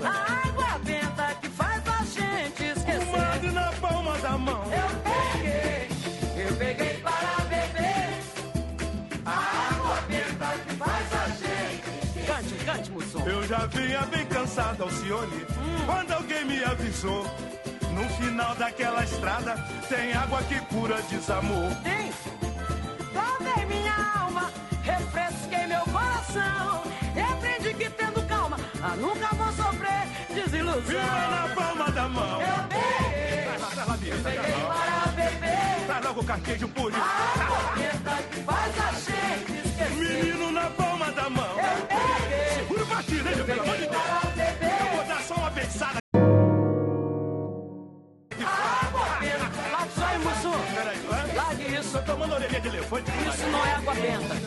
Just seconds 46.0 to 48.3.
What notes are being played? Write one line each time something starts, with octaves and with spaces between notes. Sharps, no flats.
G#2 D3 F#3 A#3 F4 B4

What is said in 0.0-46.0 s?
A Cante, Mussum. Eu já vinha bem cansado, Alcione, quando alguém me avisou. No final daquela estrada tem água que cura desamor. Tem. Lavei minha alma, refresquei meu coração. E aprendi que tendo calma, ah, nunca vou sofrer desilusão. Vira na palma da mão. Eu peguei, traz peguei para beber. Traz logo o carquejo puro. A que faz a gente esquecer. Menino na palma da mão. Eu peguei,